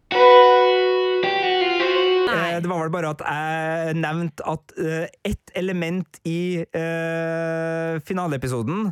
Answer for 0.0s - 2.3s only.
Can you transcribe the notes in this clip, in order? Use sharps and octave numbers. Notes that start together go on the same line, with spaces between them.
F#4 B4
G4
F#4
F4
F#4 C5